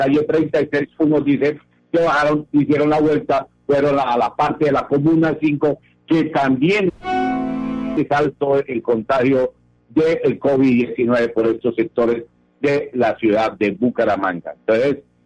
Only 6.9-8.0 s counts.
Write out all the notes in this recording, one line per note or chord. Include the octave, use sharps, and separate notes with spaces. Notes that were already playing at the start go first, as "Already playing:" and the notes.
E3 A3 C4 F#4